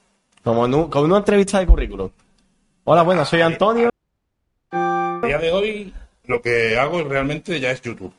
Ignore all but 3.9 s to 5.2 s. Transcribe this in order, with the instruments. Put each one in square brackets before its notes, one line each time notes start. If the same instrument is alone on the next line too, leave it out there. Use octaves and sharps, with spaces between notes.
[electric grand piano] F3 [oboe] G5 [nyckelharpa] D6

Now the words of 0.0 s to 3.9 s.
como, en un- como una entrevista de currículum. Hola, bueno, soy A Antonio.